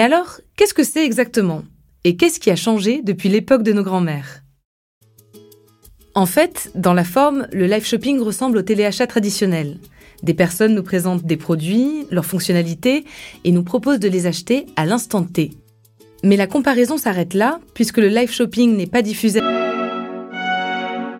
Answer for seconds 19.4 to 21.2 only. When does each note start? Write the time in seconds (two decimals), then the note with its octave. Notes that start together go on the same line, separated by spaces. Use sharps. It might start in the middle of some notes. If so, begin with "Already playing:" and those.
Already playing: F#3 A#3 C#4 E5
20.31 F#3 A#3 C#4 F#5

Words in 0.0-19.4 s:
alors, qu'est-ce que c'est exactement? Et qu'est-ce qui a changé depuis l'époque de nos grands-mères? En fait, dans la forme, le live shopping ressemble au téléachat traditionnel. Des personnes nous présentent des produits, leurs fonctionnalités, et nous proposent de les acheter à l'instant T. Mais la comparaison s'arrête là, puisque le live shopping n'est pas diffusé